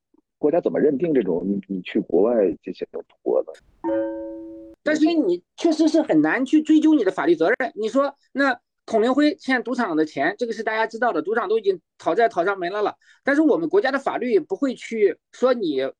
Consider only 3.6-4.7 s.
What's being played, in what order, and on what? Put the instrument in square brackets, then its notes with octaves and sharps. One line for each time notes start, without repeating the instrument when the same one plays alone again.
[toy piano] E4 C#5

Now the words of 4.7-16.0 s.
但是你确实是很难去追究你的法律责任。你说那孔令辉欠赌场的钱，这个是大家知道的，赌场都已经讨债讨上门来了。但是我们国家的法律不会去说你